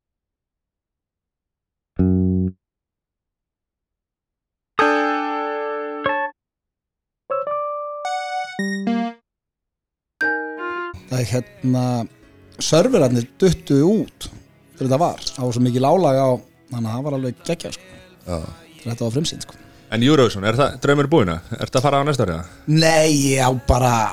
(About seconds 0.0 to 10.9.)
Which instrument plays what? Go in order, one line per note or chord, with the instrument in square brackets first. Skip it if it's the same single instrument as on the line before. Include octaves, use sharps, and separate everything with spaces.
[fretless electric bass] F#2
[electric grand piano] D4 A4 [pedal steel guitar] G5 G#5 D#6
[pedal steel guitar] C#5 A5
[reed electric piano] C5 C#5 E6
D5 D6
[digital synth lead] F#5
[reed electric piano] G3 [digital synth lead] A#6
[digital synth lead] A#3
[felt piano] D#4 A#4 G#5 [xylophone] G6
[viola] F4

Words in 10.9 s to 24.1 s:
það er hérna serverarnir duttu út þegar þetta var, það var svo mikið lálaga á þannig að það var alveg geggja sko. þetta var frumsýnd sko. En Eurovision, er það draumur búina? Er það að fara á næsta árið? Nei, já, bara